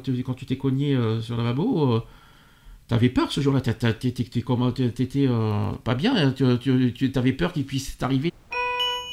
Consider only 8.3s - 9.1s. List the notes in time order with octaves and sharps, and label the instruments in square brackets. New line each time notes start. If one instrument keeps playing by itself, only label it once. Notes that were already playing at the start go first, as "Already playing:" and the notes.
[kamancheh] B4 [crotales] D#7
[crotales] F#7